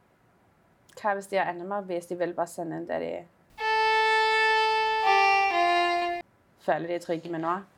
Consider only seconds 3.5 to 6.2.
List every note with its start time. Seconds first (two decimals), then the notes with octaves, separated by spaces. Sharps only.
3.60 A4
5.04 G4
5.52 F4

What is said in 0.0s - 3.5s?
Hva hvis de har enda mer bevis? De vil bare sende inn det de